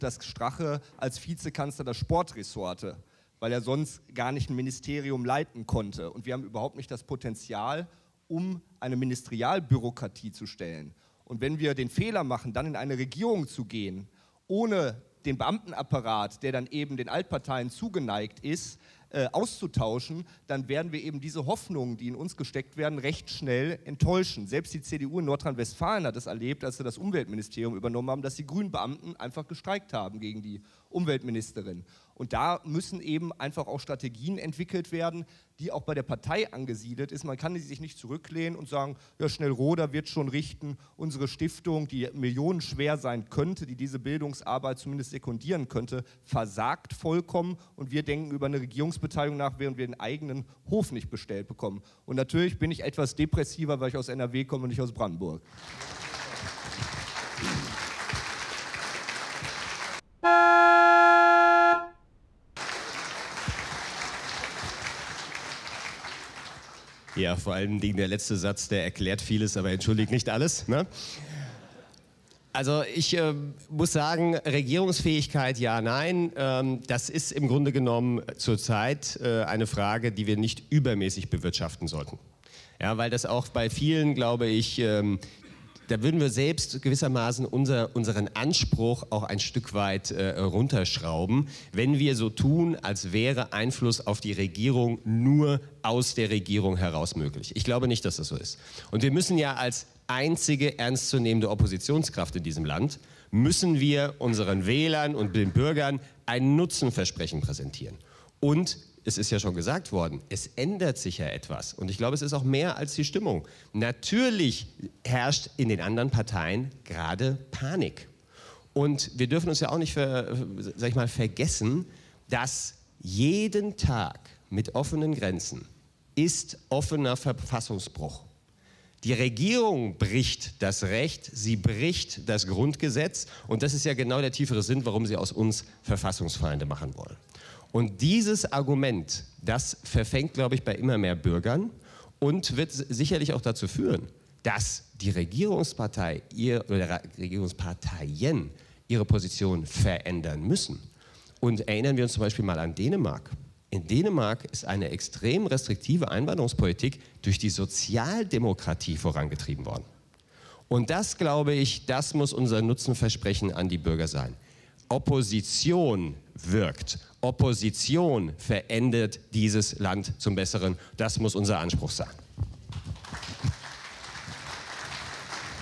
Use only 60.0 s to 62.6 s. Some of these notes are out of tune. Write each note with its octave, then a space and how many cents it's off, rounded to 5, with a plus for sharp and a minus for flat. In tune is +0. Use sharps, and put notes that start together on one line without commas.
F4 -20 G#5 +35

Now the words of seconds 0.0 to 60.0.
dass Strache als Vizekanzler das Sportressort hatte, weil er sonst gar nicht ein Ministerium leiten konnte. Und wir haben überhaupt nicht das Potenzial, um eine Ministerialbürokratie zu stellen. Und wenn wir den Fehler machen, dann in eine Regierung zu gehen, ohne den Beamtenapparat, der dann eben den Altparteien zugeneigt ist, äh, auszutauschen, dann werden wir eben diese Hoffnungen, die in uns gesteckt werden, recht schnell enttäuschen. Selbst die CDU in Nordrhein-Westfalen hat es erlebt, als sie das Umweltministerium übernommen haben, dass die grünen Beamten einfach gestreikt haben gegen die Umweltministerin. Und da müssen eben einfach auch Strategien entwickelt werden, die auch bei der Partei angesiedelt ist. Man kann sich nicht zurücklehnen und sagen, ja, schnell Roder wird schon richten. Unsere Stiftung, die millionenschwer sein könnte, die diese Bildungsarbeit zumindest sekundieren könnte, versagt vollkommen. Und wir denken über eine Regierungsbeteiligung nach, während wir den eigenen Hof nicht bestellt bekommen. Und natürlich bin ich etwas depressiver, weil ich aus NRW komme und nicht aus Brandenburg.